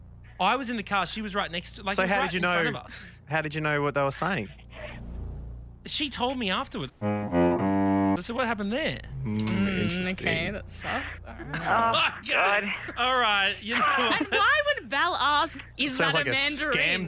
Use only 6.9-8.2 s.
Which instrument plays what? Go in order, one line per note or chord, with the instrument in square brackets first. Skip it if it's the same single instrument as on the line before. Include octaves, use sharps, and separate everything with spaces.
[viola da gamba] G#2
F2
G2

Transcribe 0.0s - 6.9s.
I was in the car. She was right next to. Like, so it was how right did you in know? front of us. How did you know what they were saying? She told me afterwards.